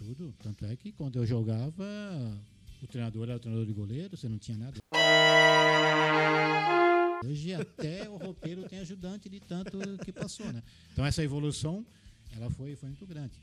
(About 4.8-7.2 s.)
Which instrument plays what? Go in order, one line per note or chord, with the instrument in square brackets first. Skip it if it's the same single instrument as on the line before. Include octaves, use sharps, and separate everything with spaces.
[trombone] D#3 [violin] E5 B5
[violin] B5
G#4
[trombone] F4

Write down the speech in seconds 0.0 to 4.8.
tudo. Tanto é que quando eu jogava, o treinador era o treinador de goleiro, você não tinha nada.